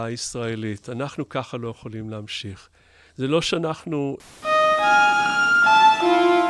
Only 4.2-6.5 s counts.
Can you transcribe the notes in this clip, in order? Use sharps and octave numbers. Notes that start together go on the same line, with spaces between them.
D#5
G#5 F6
F6
E5 A5
E4 F4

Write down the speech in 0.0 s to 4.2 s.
הישראלית. אנחנו ככה לא יכולים להמשיך. זה לא שאנחנו,